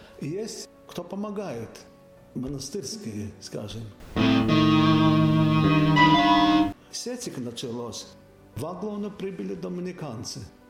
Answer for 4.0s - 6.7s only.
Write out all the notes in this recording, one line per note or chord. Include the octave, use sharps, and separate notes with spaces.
C2 A2 C3
A2 D#3
G2
F#2 D#3 B5
D#4 F5